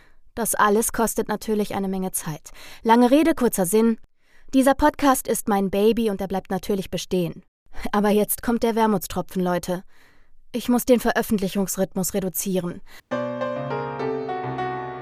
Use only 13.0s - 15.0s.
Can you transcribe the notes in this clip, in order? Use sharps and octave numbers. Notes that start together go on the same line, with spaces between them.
B2 C5 D5
C5 D5
C#2
G#4 A#4
C3 G4 A4
F#4
C2
F#4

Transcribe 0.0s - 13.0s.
Das alles kostet natürlich eine Menge Zeit. Lange Rede, kurzer Sinn. Dieser Podcast ist mein Baby und er bleibt natürlich bestehen. Aber jetzt kommt der Wermutstropfen, Leute. Ich muss den Veröffentlichungsrhythmus reduzieren.